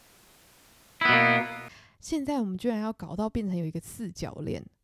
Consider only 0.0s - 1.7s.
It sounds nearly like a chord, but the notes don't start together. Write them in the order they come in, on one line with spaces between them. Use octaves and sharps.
E4 B3 B2 A#3